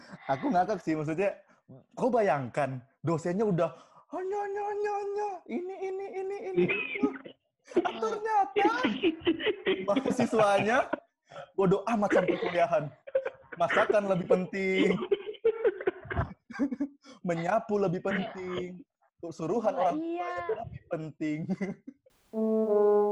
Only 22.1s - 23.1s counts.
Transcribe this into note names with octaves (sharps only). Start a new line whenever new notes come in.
A3
G#3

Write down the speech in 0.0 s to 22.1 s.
aku ngakak sih maksudnya kau bayangkan dosennya udah hanya hanya hanya hanya ini ini ini ini. Ah, ternyata mahasiswanya bodoh amat sampai kuliahan. Masakan lebih penting. Menyapu lebih penting. Suruhan orang tua iya lebih penting.